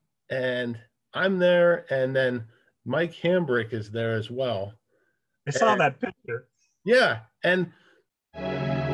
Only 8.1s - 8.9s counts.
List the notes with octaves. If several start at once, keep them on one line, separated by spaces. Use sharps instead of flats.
D#2 C#3 F#3 E5 G#5